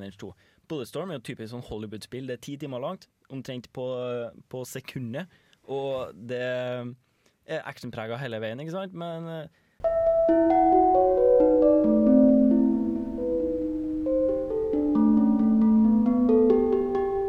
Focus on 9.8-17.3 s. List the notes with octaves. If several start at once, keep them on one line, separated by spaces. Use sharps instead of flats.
E5
E5
E4
F#5
F#4
C#5
B4
D#4
D5
A3
C4
A3
E4
B3
E4
B4
D#4
D#4
D#4
C5
G4
A4
D4
A3
C#4
A3
A3
B3
B3
A4
G4
G4
G4